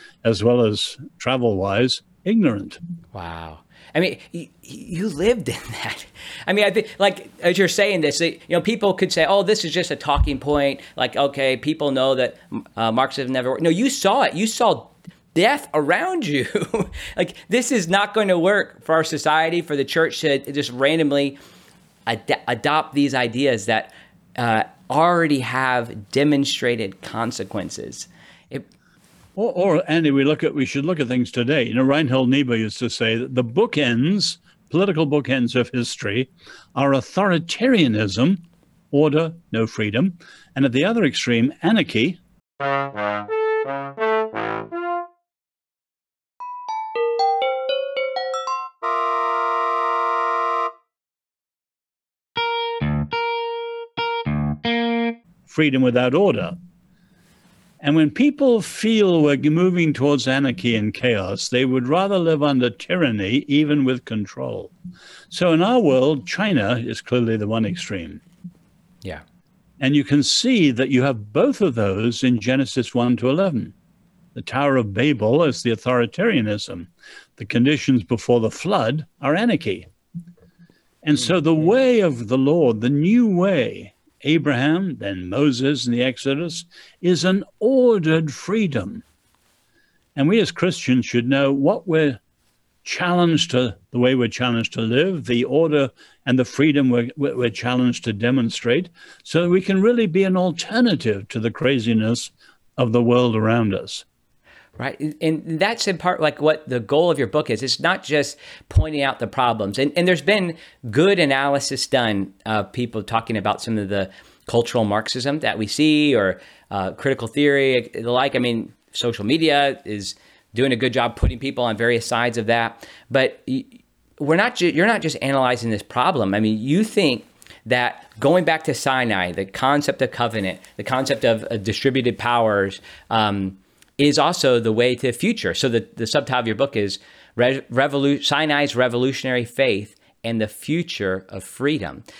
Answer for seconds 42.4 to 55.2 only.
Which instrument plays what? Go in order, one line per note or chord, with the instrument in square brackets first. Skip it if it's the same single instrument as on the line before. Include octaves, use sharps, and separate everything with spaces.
[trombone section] C#3
G#2
A4
C#3
A3
A1
F4
[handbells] B5
A5
A#4
G5
C5
C#5
C5
F#5
E6
C6
[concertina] F4 A#4 E5 A#5 D6 D#6
[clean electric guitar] A#4
D2
A#4
A#4
D2
A#3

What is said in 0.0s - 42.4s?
as well as travel wise, ignorant. Wow. I mean, you, you lived in that. I mean, I think, like, as you're saying this, you know, people could say, oh, this is just a talking point. Like, okay, people know that uh, Marxism never worked. No, you saw it. You saw death around you. like, this is not going to work for our society, for the church to just randomly ad- adopt these ideas that uh, already have demonstrated consequences. Or, or Andy, we look at we should look at things today. You know, Reinhold Niebuhr used to say that the bookends, political bookends of history, are authoritarianism, order, no freedom, and at the other extreme, anarchy,